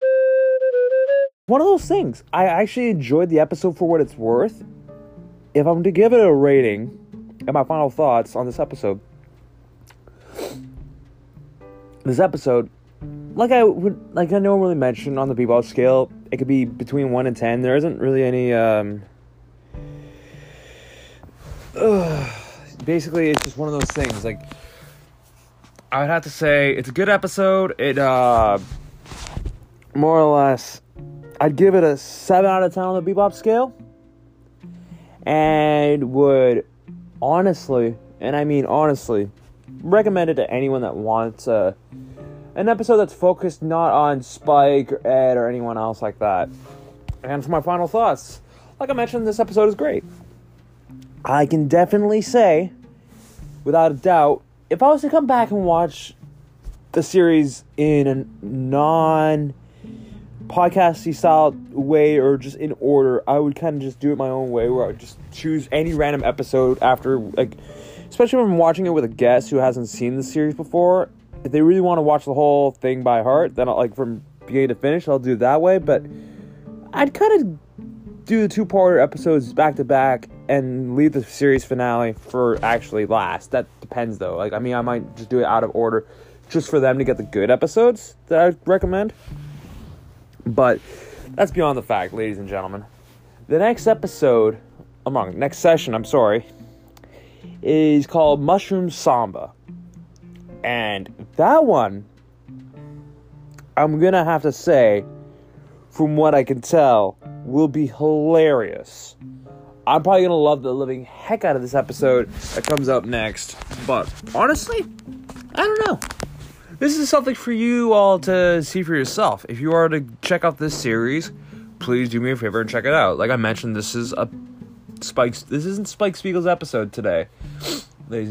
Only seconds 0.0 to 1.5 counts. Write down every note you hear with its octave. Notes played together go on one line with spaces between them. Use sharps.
C5
C5
B4
C5
C#5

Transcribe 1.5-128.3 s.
one of those things. I actually enjoyed the episode for what it's worth. If I'm to give it a rating and my final thoughts on this episode, this episode, like I would, like I normally mention on the Bebop scale, it could be between one and ten. There isn't really any. Um, basically, it's just one of those things. Like I would have to say, it's a good episode. It uh, more or less, I'd give it a seven out of ten on the Bebop scale, and would honestly, and I mean honestly, recommend it to anyone that wants a an episode that's focused not on Spike or Ed or anyone else like that. And for my final thoughts, like I mentioned, this episode is great. I can definitely say, without a doubt, if I was to come back and watch the series in a non podcasty style way or just in order, I would kind of just do it my own way where I would just choose any random episode after like especially when I'm watching it with a guest who hasn't seen the series before if they really want to watch the whole thing by heart, then I'll, like from beginning to finish, I'll do it that way. But I'd kind of do the two parter episodes back to back and leave the series finale for actually last. That depends though. Like I mean, I might just do it out of order, just for them to get the good episodes that I recommend. But that's beyond the fact, ladies and gentlemen. The next episode, I'm wrong. Next session, I'm sorry, is called Mushroom Samba. And that one, I'm gonna have to say, from what I can tell, will be hilarious. I'm probably gonna love the living heck out of this episode that comes up next. But honestly, I don't know. This is something for you all to see for yourself. If you are to check out this series, please do me a favor and check it out. Like I mentioned, this is a Spike's. This isn't Spike Spiegel's episode today ladies